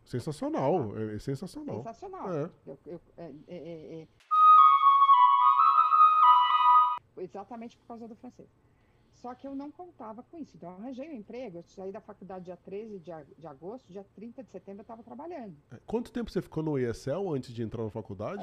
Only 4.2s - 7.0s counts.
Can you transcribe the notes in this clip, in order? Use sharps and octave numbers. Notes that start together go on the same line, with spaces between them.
D#6
C#6
C#6
C#6
B5
C#6
D#6
E6
D#6
D#6
B5
D#6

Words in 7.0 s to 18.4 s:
é, exatamente por causa do francês. Só que eu não contava com isso. Então, eu arranjei um emprego. Eu saí da faculdade dia 13 de, de agosto, dia 30 de setembro eu estava trabalhando. Quanto tempo você ficou no ESL antes de entrar na faculdade?